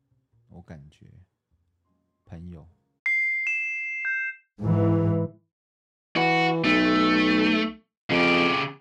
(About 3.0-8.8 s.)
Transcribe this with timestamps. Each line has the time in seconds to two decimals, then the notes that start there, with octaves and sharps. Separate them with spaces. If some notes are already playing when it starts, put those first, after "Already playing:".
3.06 C7
3.47 E7
4.05 G6
4.60 G#2 E3
6.16 E3 F#4
6.64 B1 A3
8.10 F2 C#3 G4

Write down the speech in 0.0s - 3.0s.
我感觉朋友